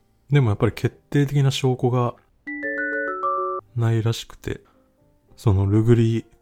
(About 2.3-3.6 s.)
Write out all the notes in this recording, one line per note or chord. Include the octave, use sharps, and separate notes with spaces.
D4 B6
A4 C#5 A6
D4 F#6
A4 C#5 F#6
F#4 E6
C#5 D6
F#4